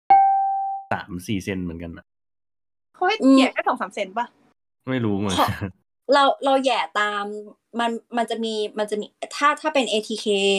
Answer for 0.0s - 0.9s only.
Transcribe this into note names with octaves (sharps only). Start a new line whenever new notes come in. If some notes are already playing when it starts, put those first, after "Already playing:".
G5